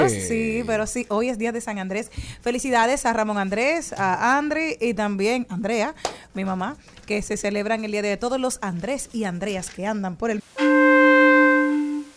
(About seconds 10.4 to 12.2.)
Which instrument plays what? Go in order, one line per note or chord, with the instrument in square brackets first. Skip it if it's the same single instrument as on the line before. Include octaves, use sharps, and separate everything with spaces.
[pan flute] D4 [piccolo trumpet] C5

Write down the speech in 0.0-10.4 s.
Sí, pero sí, hoy es día de San Andrés. Felicidades a Ramón Andrés, a Andri y también Andrea, mi mamá, que se celebran el día de todos los Andrés y Andreas que andan por el